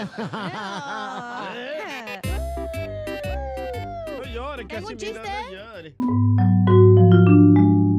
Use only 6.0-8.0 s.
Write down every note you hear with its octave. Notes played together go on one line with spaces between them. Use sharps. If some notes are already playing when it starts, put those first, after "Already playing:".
Already playing: B3
G#2
F#3
G#2 F#4
F3
F4
D4
G#3